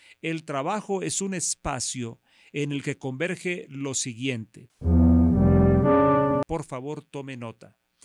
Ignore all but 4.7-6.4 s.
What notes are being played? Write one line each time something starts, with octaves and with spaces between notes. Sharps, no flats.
E2 F3
F1 G3
C#3 D4